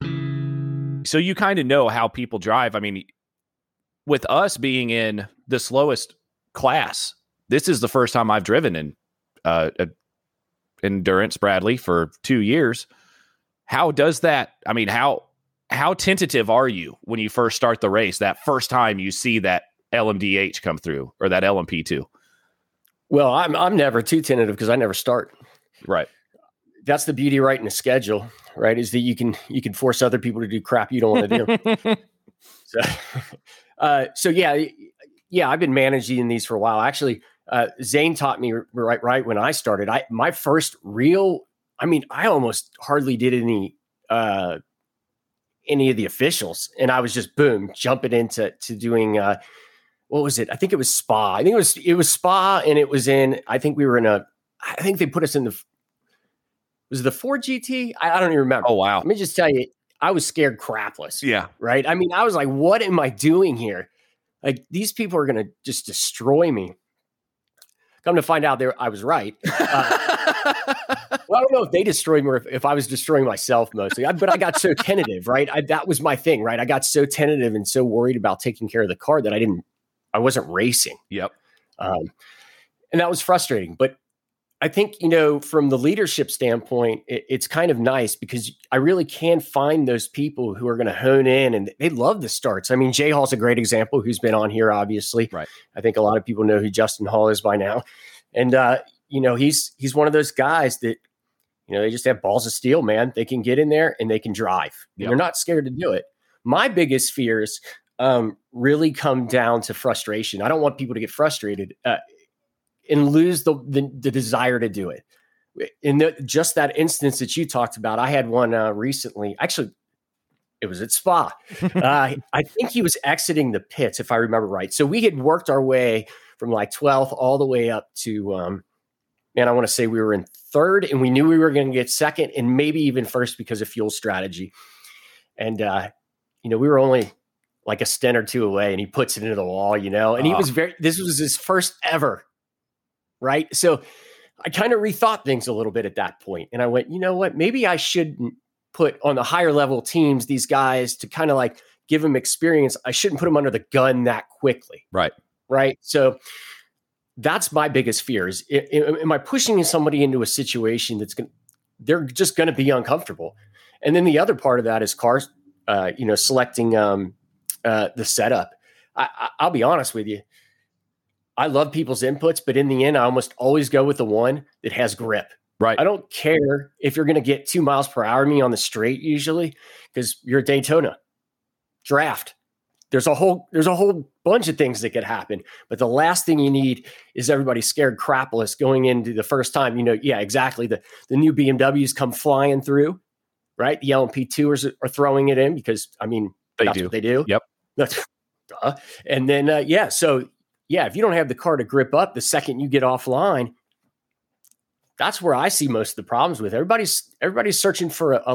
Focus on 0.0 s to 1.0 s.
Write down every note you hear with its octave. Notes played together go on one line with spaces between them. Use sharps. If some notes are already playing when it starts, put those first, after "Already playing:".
C#3 E3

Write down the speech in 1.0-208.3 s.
So you kind of know how people drive. I mean, with us being in the slowest class, this is the first time I've driven in uh, endurance Bradley for two years. How does that? I mean, how how tentative are you when you first start the race that first time you see that LMDH come through or that LMP2? Well, I'm I'm never too tentative because I never start. Right. That's the beauty right in a schedule, right? Is that you can you can force other people to do crap you don't want to do. so, uh, so yeah, yeah, I've been managing these for a while. Actually, uh, Zane taught me right right when I started. I my first real, I mean, I almost hardly did any uh, any of the officials, and I was just boom jumping into to doing. Uh, what was it? I think it was Spa. I think it was it was Spa, and it was in. I think we were in a. I think they put us in the. Was the Ford GT? I, I don't even remember. Oh wow! Let me just tell you, I was scared crapless. Yeah. Right. I mean, I was like, "What am I doing here? Like these people are going to just destroy me." Come to find out, there I was right. Uh, well, I don't know if they destroyed me or if, if I was destroying myself mostly, I, but I got so tentative, right? I, that was my thing, right? I got so tentative and so worried about taking care of the car that I didn't, I wasn't racing. Yep. Um, and that was frustrating. But I think, you know, from the leadership standpoint, it, it's kind of nice because I really can find those people who are going to hone in and they love the starts. I mean, Jay Hall's a great example who's been on here, obviously. Right. I think a lot of people know who Justin Hall is by now. And, uh, you know, he's he's one of those guys that, you know, they just have balls of steel, man. They can get in there and they can drive. Yep. They're not scared to do it. My biggest fears um, really come down to frustration. I don't want people to get frustrated. Uh, and lose the, the, the desire to do it. In the, just that instance that you talked about, I had one uh, recently. Actually, it was at Spa. uh, I think he was exiting the pits, if I remember right. So we had worked our way from like 12th all the way up to, um, man, I want to say we were in third, and we knew we were going to get second and maybe even first because of fuel strategy. And, uh, you know, we were only like a stint or two away, and he puts it into the wall, you know, and he was very, this was his first ever right? So I kind of rethought things a little bit at that point, and I went, you know what? Maybe I shouldn't put on the higher level teams these guys to kind of like give them experience. I shouldn't put them under the gun that quickly, right? Right. So that's my biggest fear: is am I pushing somebody into a situation that's going? They're just going to be uncomfortable. And then the other part of that is cars, uh, you know, selecting um, uh, the setup. I, I'll be honest with you I love people's inputs, but in the end, I almost always go with the one that has grip. Right. I don't care if you're going to get two miles per hour me on the straight usually because you're at Daytona draft. There's a whole there's a whole bunch of things that could happen, but the last thing you need is everybody scared crapless going into the first time. You know, yeah, exactly. The the new BMWs come flying through, right? The LMP2s are throwing it in because I mean They that's do. what they do. Yep. That's duh. and then uh, yeah, so yeah, if you don't have the car to grip up the second you get offline, that's where I see most of the problems with everybody's everybody's searching for a, a